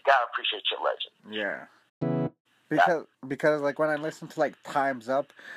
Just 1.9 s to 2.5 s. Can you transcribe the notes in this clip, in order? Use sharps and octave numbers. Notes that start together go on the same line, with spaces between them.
C#3 E3 B3 E4